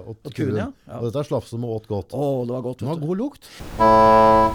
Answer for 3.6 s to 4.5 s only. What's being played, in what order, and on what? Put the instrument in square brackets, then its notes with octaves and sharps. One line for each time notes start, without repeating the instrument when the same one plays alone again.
[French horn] A2 [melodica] E4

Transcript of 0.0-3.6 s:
åt kuen. Ja. Ja. Og dette slafsa de åt godt. Å, det var godt. Det var god lukt.